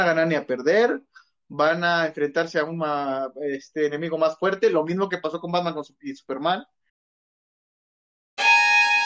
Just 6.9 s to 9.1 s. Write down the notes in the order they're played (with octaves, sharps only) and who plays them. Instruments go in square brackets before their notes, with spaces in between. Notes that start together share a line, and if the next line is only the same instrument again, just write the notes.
[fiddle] G#5 A#5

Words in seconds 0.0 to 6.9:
ganar ni a perder, van a enfrentarse a un este, enemigo más fuerte, lo mismo que pasó con Batman y Superman,